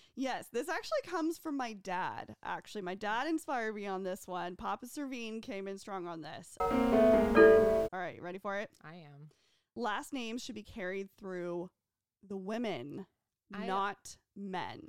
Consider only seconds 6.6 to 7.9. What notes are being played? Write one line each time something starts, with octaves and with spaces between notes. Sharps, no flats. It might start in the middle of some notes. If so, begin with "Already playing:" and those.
Already playing: A#4 C#5 F#5 A#5
A#3 C4
A3 B3
G#3 A#3
A#3
G3 A3 E4 A4 D5
G3 A3